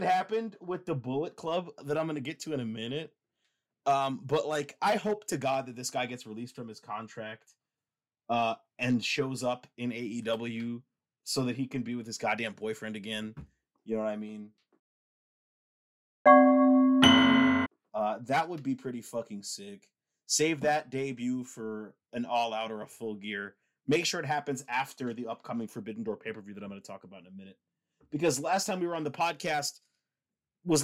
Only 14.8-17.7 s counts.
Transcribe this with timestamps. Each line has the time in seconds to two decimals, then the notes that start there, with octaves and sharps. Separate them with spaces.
16.26 C4 D5 F#5 C#6
17.02 F#1 F#7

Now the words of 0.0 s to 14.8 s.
happened with the Bullet Club that I'm gonna get to in a minute. Um, but like I hope to God that this guy gets released from his contract uh and shows up in AEW so that he can be with his goddamn boyfriend again. You know what I mean?